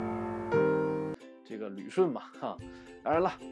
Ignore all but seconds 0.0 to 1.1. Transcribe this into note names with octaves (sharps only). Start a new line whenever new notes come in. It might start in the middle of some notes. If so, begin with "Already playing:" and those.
Already playing: A1 G2 F3 A3
D#3 G3 C4 A#4